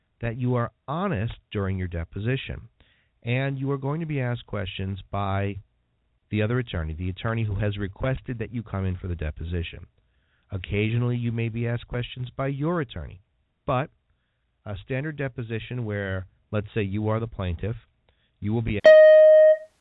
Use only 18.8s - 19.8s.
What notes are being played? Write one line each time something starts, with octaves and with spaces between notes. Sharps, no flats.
D#5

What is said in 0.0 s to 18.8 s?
that you are honest during your deposition, and you are going to be asked questions by the other attorney, the attorney who has requested that you come in for the deposition. Occasionally, you may be asked questions by your attorney, but a standard deposition where, let's say, you are the plaintiff, you will be